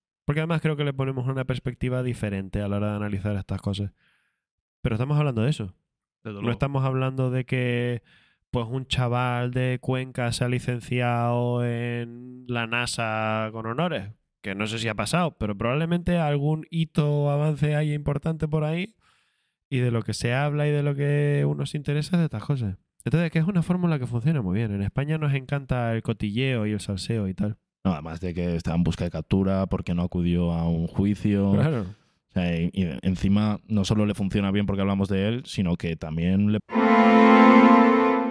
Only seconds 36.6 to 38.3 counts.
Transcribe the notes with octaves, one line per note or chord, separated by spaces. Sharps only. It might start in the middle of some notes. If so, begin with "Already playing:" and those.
A3 A#3 C4 F4 A4 B4